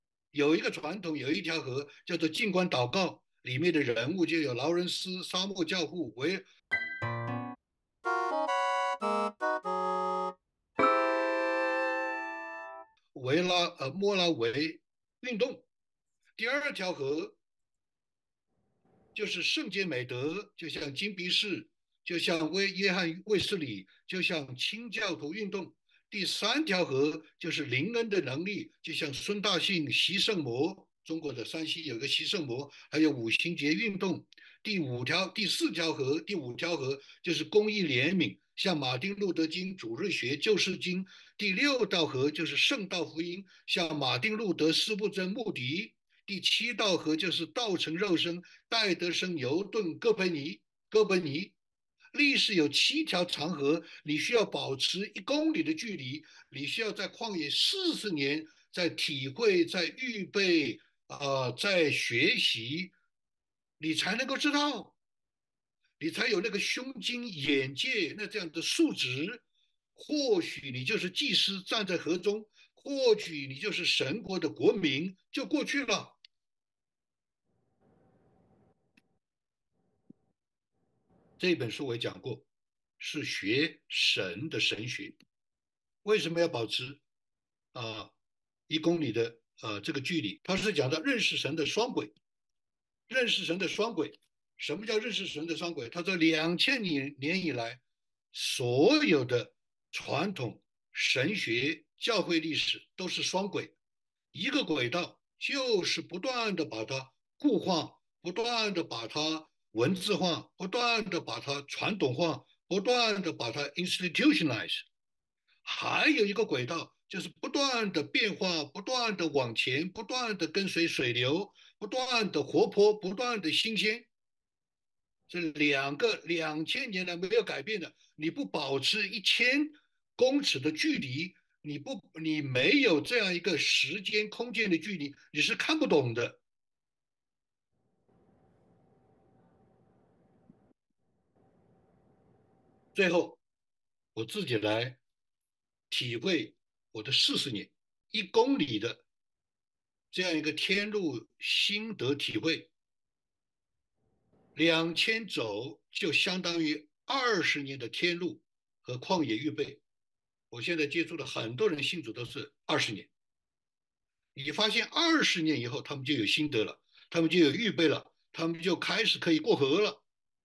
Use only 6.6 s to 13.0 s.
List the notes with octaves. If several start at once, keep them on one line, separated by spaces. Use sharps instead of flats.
G6 B6
A#2 D5 B5
B3 C#4
F4 F#4 A#4
C#4 D#4
C#5 F#5 B5
G#3 A#3 E6
D#4 F#4 B4
F#3 G#4
E4 G4 G#4 C5 A5 E6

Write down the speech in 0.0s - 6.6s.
有一个传统，有一条河叫做静观祷告，里面的人物就有劳伦斯、沙漠教父、维